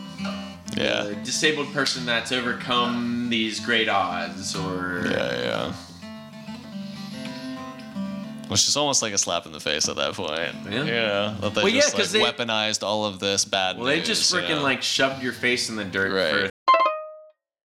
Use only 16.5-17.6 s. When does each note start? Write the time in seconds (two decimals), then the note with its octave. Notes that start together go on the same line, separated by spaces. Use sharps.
16.68 C6
16.74 E5
16.80 C6
16.85 D#5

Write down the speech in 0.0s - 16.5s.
Yeah. a disabled person that's overcome these great odds or Yeah, yeah. Which is almost like a slap in the face at that point. Yeah. Yeah. That they Well, yeah, just 'cause like, they- weaponized all of this bad well they news, just you freaking know? like shoved your face in the dirt Right.